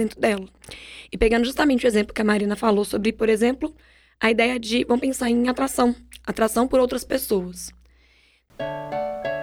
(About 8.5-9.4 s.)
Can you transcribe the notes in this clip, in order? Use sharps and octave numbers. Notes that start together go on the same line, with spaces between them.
D3 C#5 E5
A3 D5 F#5
D3 C#5 E5